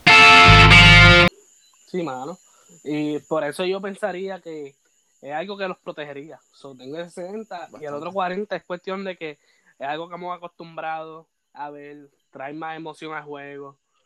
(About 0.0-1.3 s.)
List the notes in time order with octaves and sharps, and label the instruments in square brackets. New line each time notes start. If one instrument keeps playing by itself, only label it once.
[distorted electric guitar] F4 A4
[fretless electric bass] G#1
[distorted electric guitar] F3